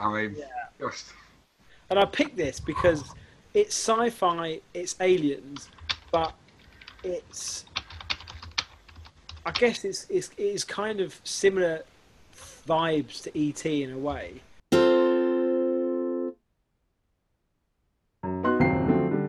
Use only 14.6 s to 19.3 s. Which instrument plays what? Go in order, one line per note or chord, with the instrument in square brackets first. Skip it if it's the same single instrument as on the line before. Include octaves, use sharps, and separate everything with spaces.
[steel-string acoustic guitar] C4 F4 A4 C5
[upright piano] F#2
B3 D#4 F#4 C6 F#6
D#1 C#2 F#2 C4 C5 C7
D3 F3 F#3 A3 C4
D3 G3